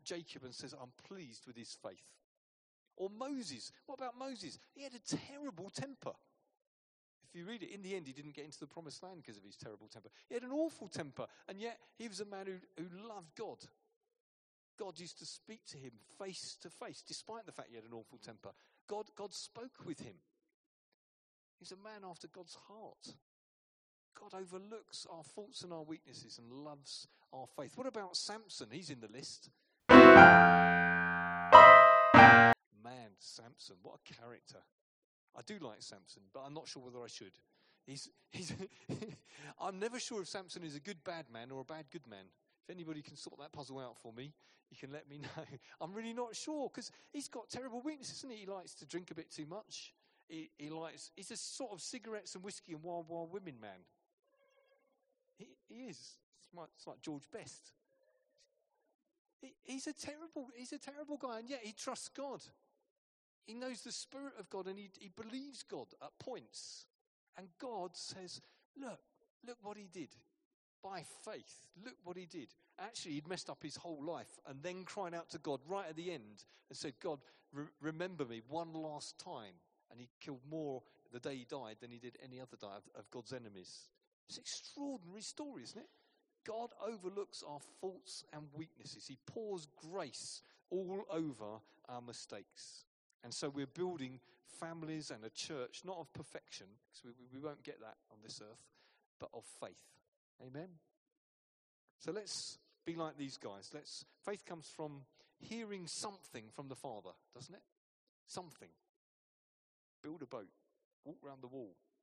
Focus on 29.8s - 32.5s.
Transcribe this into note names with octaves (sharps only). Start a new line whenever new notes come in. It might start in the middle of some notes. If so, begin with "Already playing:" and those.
B3 C4 E4 F#4
F2 G5 F6
C5 D#5 E5 B5
A#2 A#3 G5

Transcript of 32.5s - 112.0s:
Man, Samson, what a character. I do like Samson, but I'm not sure whether I should. He's, he's I'm never sure if Samson is a good bad man or a bad good man. If anybody can sort that puzzle out for me, you can let me know. I'm really not sure because he's got terrible weaknesses, isn't he? He likes to drink a bit too much. He, he likes, he's a sort of cigarettes and whiskey and wild, wild women man. He, he is. It's like, George Best. He, he's a terrible, he's a terrible guy, and yet he trusts God. He knows the Spirit of God and he, he believes God at points. And God says, Look, look what he did. By faith, look what he did. Actually, he'd messed up his whole life and then cried out to God right at the end and said, God, re- remember me one last time. And he killed more the day he died than he did any other day of, of God's enemies. It's an extraordinary story, isn't it? God overlooks our faults and weaknesses. He pours grace all over our mistakes. And so we're building families and a church, not of perfection, because we, we won't get that on this earth, but of faith. Amen? So let's be like these guys. Let's, faith comes from hearing something from the Father, doesn't it? Something. Build a boat. Walk round the wall.